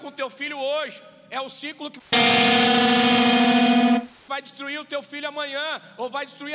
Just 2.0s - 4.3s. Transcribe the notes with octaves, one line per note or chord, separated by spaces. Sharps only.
A#3 B3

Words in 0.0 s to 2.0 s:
com teu filho hoje é o ciclo que